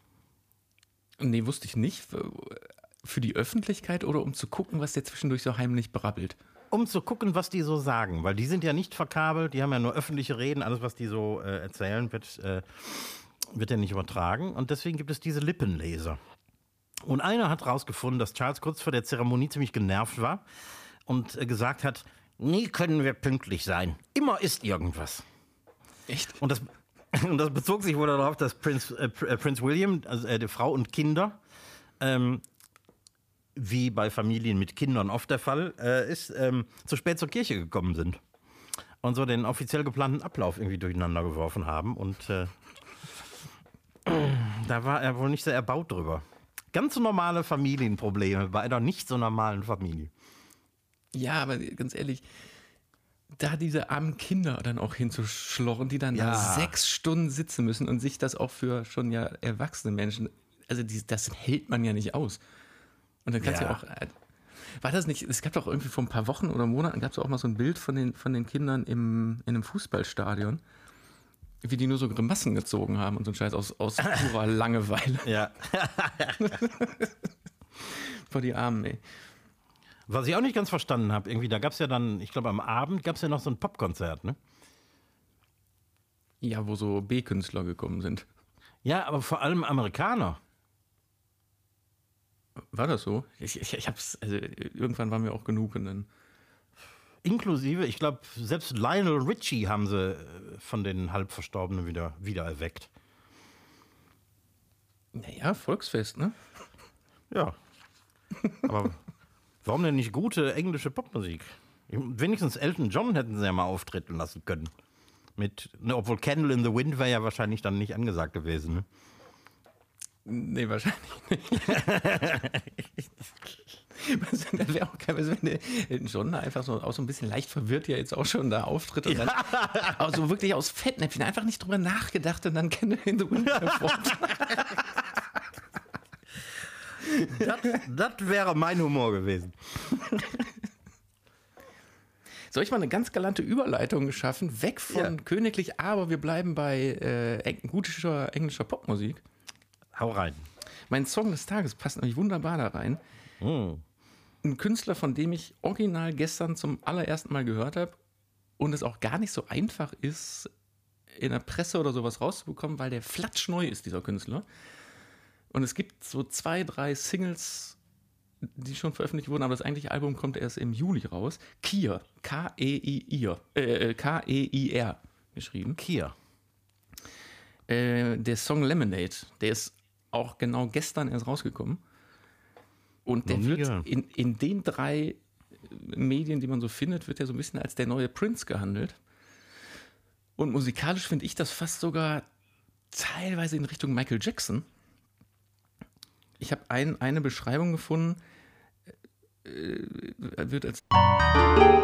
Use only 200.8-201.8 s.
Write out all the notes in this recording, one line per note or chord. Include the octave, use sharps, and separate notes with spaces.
F#2 A#2 D5 F#5 A#5 B5 C#6
D#2 D#6 G6 A#6
D4 F4 A4
A#3 G4 G#4 G5